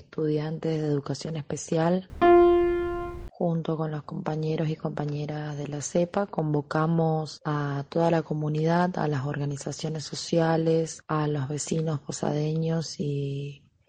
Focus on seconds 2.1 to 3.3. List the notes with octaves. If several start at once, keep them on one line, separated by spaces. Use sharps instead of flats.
F4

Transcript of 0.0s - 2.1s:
estudiantes de educación especial,